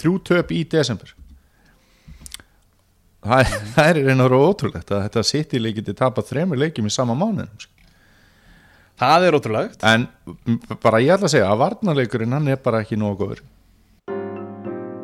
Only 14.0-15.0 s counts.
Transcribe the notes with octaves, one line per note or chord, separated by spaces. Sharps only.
G#2 G3 C#4 F4 G4
F4
A#2 G3 C4 D#4 F4 G4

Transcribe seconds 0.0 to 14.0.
þrjú töp í desember það er, er og ótrúlegt að þetta sitt í leikiti tapa þremur leikjum í sama mánuðum sko. Það er ótrúlegt. En bara ég ætla að segja að varnarleikurinn hann er bara ekki nógu góður.